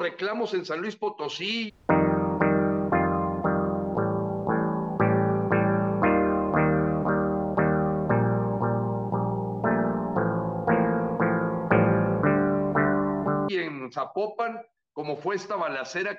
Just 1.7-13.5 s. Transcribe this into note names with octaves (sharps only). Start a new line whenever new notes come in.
F2 D#3 G3 D#4
F2 D#3 G3
F2 D#3 G3 F4
F2 D#3 G3
A1 A2 G3
A1 A2 G3
A1 A2 G3 G4
A1 A2 G3
D#2 D#3 G3 F4
D#2 D#3 G3
D#2 D#3 G3
D#2 D#3 G3
A#1 A#2 G3
A#1 A#2 G3
A#1 A#2 G3
A#1 A#2 G3 A3
A1 A2 F3
A1 A2 F3 A#3
A1 A2 F3
A1 A2 F3 G3
D2 D3 G3
D2 D3 G3 A3
D3 G3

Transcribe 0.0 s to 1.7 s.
reclamos en San Luis Potosí